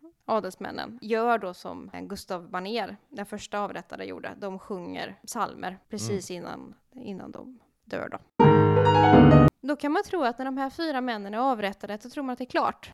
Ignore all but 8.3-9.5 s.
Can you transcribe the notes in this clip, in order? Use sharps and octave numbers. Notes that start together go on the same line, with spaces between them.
G#2 D#3 G#3 A#4
B4
A#5
G#5
F#5
D#2 D3 G#3 B3 F5
D#5